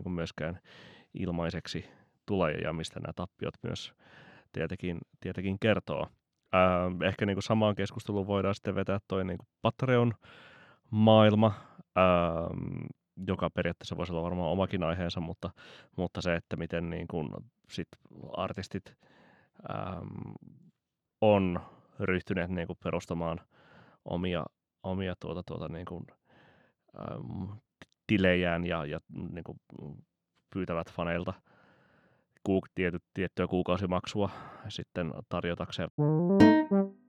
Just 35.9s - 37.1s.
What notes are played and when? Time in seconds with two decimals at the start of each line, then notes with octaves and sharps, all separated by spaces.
35.98 D3
36.08 D#3
36.19 F3
36.29 G3
36.40 A3 D#4
36.71 G3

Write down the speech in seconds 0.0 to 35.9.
kuin myöskään ilmaiseksi tule ja mistä nämä tappiot myös tietenkin, tietenkin kertoo. Ää, ehkä niin kuin samaan keskusteluun voidaan sitten vetää toi niin Patreon-maailma, ää, joka periaatteessa voisi olla varmaan omakin aiheensa, mutta, mutta se, että miten niin kuin sit artistit äm, on ryhtyneet niin kuin perustamaan omia, omia tuota, tuota, niin kuin, äm, tilejään ja, ja niin kuin pyytävät faneilta ku, tiety, tiettyä kuukausimaksua sitten tarjotakseen